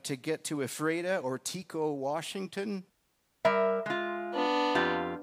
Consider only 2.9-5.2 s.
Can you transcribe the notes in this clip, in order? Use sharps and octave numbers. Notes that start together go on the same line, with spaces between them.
G3 A#4 E5
G#3 F4
B3 D4
F2 F4 G4